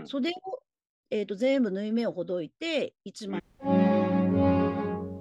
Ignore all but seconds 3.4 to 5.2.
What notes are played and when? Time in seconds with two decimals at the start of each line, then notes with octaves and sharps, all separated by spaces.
3.65 G#2 F#3 C#4
4.30 F#2 F3 G#3 C#4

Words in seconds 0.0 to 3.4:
袖を、えっと、全部縫い目をほどいて、1うん。